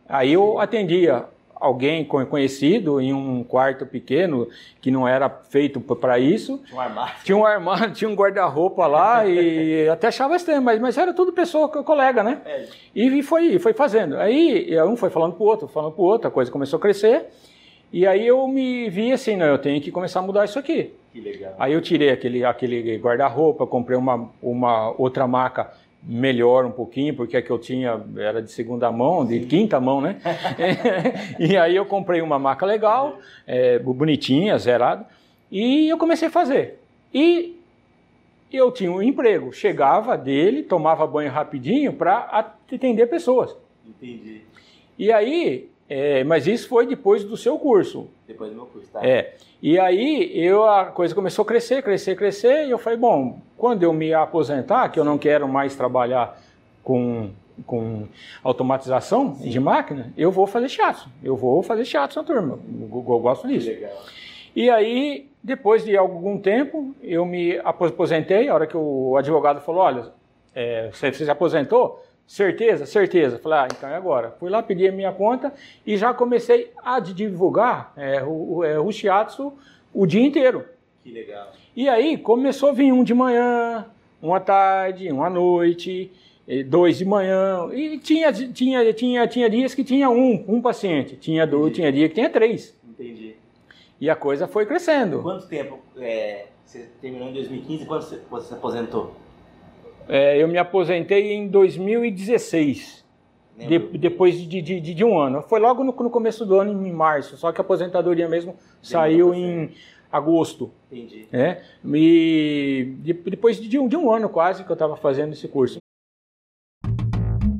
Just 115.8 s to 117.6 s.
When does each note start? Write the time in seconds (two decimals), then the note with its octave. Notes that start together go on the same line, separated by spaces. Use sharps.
116.84 A1 D#2
116.99 A1
117.13 A1 F2
117.41 C#2 A3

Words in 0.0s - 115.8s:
Aí eu atendia alguém co- conhecido em um quarto pequeno que não era feito para isso. tinha um armário. Tinha um armário, tinha um guarda-roupa lá e até achava estranho, mas, mas era tudo pessoa, co- colega, né? É, E foi, foi fazendo. Aí um foi falando pro outro, falando pro outro, a coisa começou a crescer. E aí eu me vi assim, não, eu tenho que começar a mudar isso aqui. que legal. Aí eu tirei aquele, aquele guarda-roupa, comprei uma, uma outra maca melhor um pouquinho, porque a que eu tinha era de segunda mão, de quinta mão, né? e aí eu comprei uma maca legal, é, bonitinha, zerada, e eu comecei a fazer. E eu tinha um emprego, chegava dele, tomava banho rapidinho para atender pessoas. Entendi. E aí, é, mas isso foi depois do seu curso. Depois do meu curso, tá? É. E aí eu a coisa começou a crescer, crescer, crescer, e eu falei, bom, quando eu me aposentar, que eu não quero mais trabalhar com, com automatização de máquina, eu vou fazer shiatsu. Eu vou fazer shiatsu na turma. Eu, eu gosto Que disso. legal. E aí, depois de algum tempo, eu me aposentei, a hora que o advogado falou, olha, é, você se aposentou? Certeza? Certeza. Falei, ah, então é agora. Fui lá, pedi a minha conta e já comecei a divulgar é, o, é, o shiatsu o dia inteiro. Que legal. E aí começou a vir um de manhã, um à tarde, um à noite, dois de manhã. E tinha, tinha, tinha, tinha dias que tinha um, um paciente. Tinha dois, Entendi. tinha dia que tinha três. Entendi. E a coisa foi crescendo. Quanto tempo é, você terminou em 2015 e quando você, você se aposentou? É, eu me aposentei em 2016, de- depois de, de, de, um ano. Foi logo no, no começo do ano, em março. Só que a aposentadoria mesmo saiu em agosto. Entendi. né? E de- depois de um, de um ano quase que eu estava fazendo esse curso.